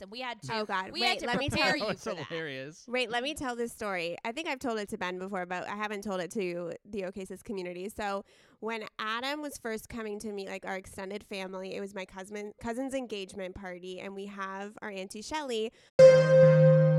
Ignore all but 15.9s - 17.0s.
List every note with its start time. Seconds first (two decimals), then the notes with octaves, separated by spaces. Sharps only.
15.99 D#3 C5
16.43 D#3